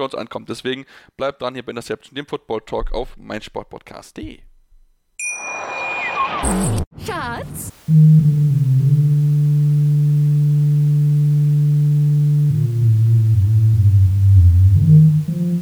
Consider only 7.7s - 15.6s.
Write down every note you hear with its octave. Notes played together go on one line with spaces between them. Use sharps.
D#3
D3
C3
D3
A#2
A2
A#2
A2
G2
A2
G2
G2
F2
G2
D3
D#3
F3